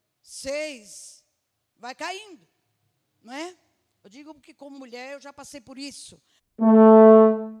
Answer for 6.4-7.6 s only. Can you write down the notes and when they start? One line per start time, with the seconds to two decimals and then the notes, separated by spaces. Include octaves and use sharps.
6.61 A3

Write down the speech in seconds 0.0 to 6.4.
seis, vai caindo, não é? Eu digo que como mulher eu já passei por isso.